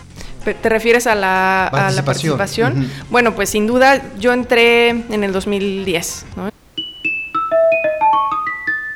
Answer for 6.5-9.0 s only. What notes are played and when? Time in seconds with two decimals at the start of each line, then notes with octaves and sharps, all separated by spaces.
6.78 F#7
7.05 E7
7.35 E6
7.52 E5
7.72 D#7
7.84 D#5
8.01 A5
8.13 C#6
8.32 D#6
8.47 B6
8.67 A6